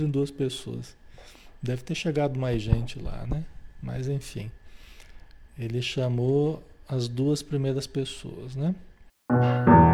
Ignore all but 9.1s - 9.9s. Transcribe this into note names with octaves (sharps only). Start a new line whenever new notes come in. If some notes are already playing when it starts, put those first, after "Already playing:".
B2
E2